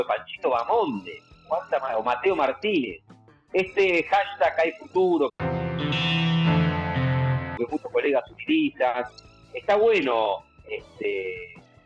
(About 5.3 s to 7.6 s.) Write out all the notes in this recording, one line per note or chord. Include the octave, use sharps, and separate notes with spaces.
E2 C3 F3 C4
D3
E3
F2 D3 A3
C3